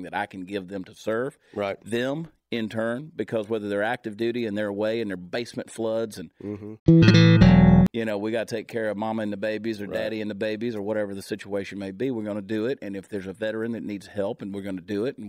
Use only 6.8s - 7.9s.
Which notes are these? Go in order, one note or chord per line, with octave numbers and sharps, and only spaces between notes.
E3
A2
F#3
E3
E1 F#3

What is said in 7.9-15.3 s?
you know we got to take care of mama and the babies or right. daddy and the babies or whatever the situation may be, we're going to do it. And if there's a veteran that needs help, and we're going to do it, and